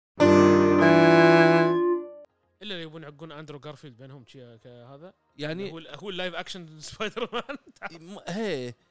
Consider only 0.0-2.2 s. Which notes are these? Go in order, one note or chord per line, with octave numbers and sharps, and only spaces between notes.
G2 C3 D#3 D4 F4
E3 G#6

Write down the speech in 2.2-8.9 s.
إلا لو يبون يعقون أندرو جارفيلد بينهم شي هذا يعني هو هو ال live action Spider-Man هي